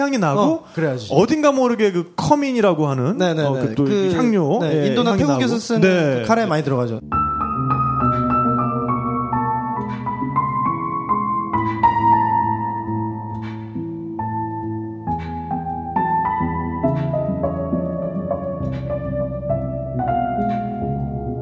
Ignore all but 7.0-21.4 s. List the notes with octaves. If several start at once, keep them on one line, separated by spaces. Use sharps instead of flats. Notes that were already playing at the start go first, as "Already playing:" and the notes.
Already playing: D2
D2 E6
D#6
C3
D#6
B2 E6
E6
A#3
D6
B2 C#6
B2 A5
G#3 B5
B5
C#3
C6
E3 C#6
G#3 C6
A2 B5
A#5
A2
A5
A2
A2
A2
E3
A2 A5
A2
E2 G#5
E2 G5
F#3 A5
B5
E2
C#3 E5
D#5
F#2
C#5
F3 D5
D5
F#2
C#5
C2 D5
D5
C2
D5
C2 E5
B2
F#5
F5
G#3
C#2
B2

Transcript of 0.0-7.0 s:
향이 나고 어, 그래야지. 어딘가 모르게 그 커민이라고 하는 네네네. 어, 그, 또 그, 향료 네, 예, 인도나 태국에서. 쓰는 네. 그 카레 많이 들어가죠.